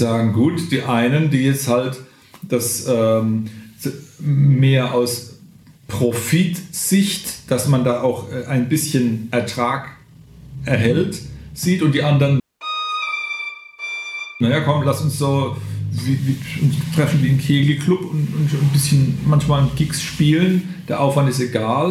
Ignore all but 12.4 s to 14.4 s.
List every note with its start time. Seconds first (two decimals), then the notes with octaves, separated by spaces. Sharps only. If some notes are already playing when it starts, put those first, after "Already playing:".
12.63 D#6
13.02 D6
13.80 D6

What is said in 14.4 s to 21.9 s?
naja komm, lass uns so wie, wie, treffen wie ein Kegelclub und, und, ein bisschen manchmal Gigs spielen. Der Aufwand ist egal